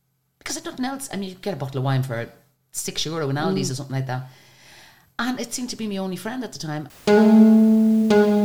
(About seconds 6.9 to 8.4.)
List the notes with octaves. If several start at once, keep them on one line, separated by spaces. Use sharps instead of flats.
G#3
A3
G#3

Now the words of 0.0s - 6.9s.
because I had nothing else. I mean, you get a bottle of wine for six euro in Aldi's mm. or something like that. And it seemed to be my only friend at the time.